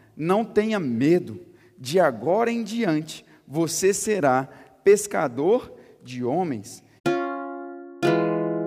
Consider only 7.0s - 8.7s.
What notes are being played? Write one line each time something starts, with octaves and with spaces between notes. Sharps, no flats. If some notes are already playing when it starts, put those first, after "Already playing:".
C#4 F4
E3 G#3 F4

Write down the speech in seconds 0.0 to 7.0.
Não tenha medo, de agora em diante você será pescador de homens.